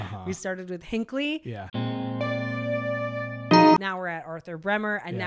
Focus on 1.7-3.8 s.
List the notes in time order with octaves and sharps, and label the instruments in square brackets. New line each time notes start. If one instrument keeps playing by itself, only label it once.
[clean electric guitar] A#2 G#3 C4
[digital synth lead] D5
[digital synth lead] F3 [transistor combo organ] D#4 [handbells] F#4 G#4 A#5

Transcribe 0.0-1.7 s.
We started with Hinckley. Uh-huh. Yeah.